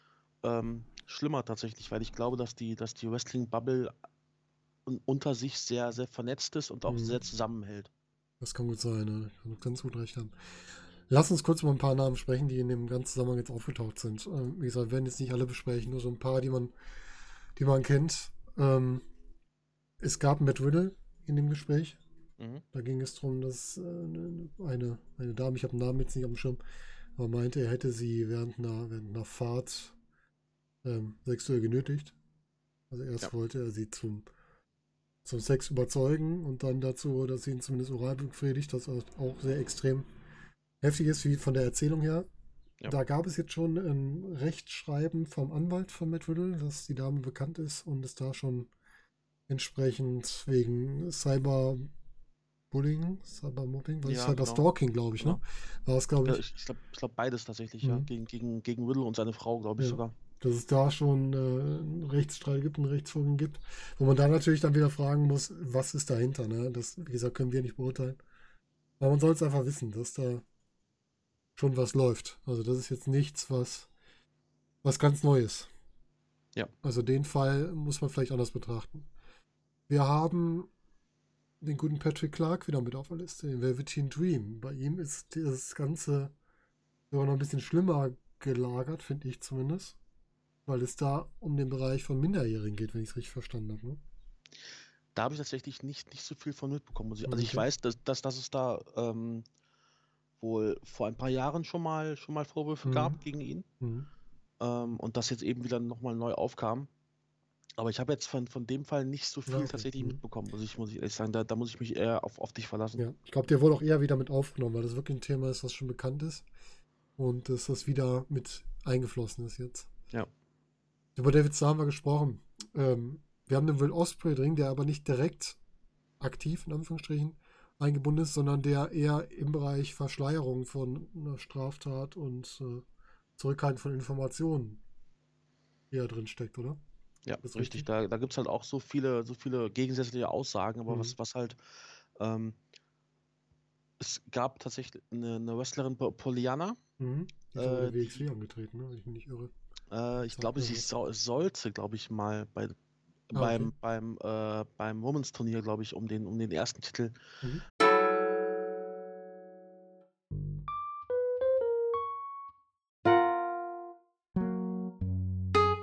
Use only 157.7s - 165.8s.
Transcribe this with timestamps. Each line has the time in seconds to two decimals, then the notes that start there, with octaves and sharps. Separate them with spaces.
157.80 F#3 G3 E4 A4
160.31 G1
160.68 D6
161.10 B4
161.41 C5
161.61 A#4
161.94 C#6
163.05 F4 A#4 F#5
164.36 F#3 A#3
165.01 F#2
165.55 G#4